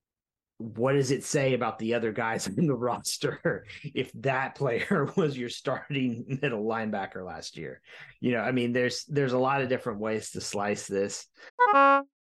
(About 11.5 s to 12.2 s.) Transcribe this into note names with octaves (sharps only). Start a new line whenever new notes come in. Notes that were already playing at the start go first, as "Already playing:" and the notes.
B4
G#4
C#4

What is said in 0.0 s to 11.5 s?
what does it say about the other guys in the roster if that player was your starting middle linebacker last year? You know, I mean, there's there's a lot of different ways to slice this.